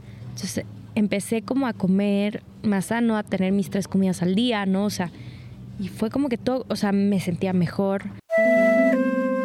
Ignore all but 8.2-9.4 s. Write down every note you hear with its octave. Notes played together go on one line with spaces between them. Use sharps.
E5
A3
B3
G3
A3
C4
B3 C5
B3